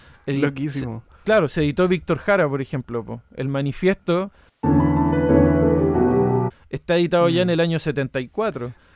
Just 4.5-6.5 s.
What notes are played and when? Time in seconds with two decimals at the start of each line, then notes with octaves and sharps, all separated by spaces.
4.63 E2 D3 A3 C#4 E4 A5
4.80 B5
4.96 A5
5.12 B4
5.29 E2 D3 A3 C#4 E4 C#5
5.45 B4
5.62 A4
5.78 G4
5.94 B1 B2 F#3 F#4
6.11 G4
6.27 G4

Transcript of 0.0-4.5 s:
Loquísimo. se- claro, se editó Víctor Jara, por ejemplo. po. El manifiesto